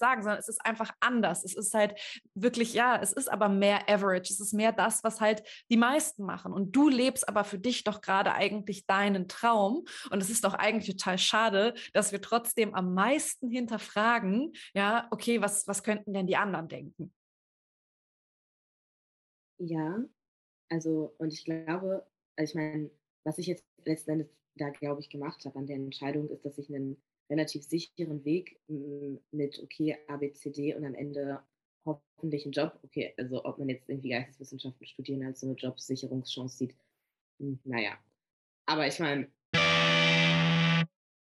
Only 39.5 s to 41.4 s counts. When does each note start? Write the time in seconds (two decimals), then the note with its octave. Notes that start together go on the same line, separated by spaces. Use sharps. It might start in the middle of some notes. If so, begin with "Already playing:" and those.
39.54 E3 D5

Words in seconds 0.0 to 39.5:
sagen, sondern es ist einfach anders. Es ist halt wirklich, ja, es ist aber mehr Average, es ist mehr das, was halt die meisten machen. Und du lebst aber für dich doch gerade eigentlich deinen Traum. Und es ist doch eigentlich total schade, dass wir trotzdem am meisten hinterfragen, ja, okay, was, was könnten denn die anderen denken? Ja, also, und ich glaube, also ich meine, was ich jetzt letzten Endes da, glaube ich, gemacht habe an der Entscheidung, ist, dass ich einen relativ sicheren Weg mit, okay, A, B, C, D und am Ende hoffentlich einen Job, okay, also ob man jetzt irgendwie Geisteswissenschaften studieren als so eine Jobsicherungschance sieht, hm, naja. Aber ich meine,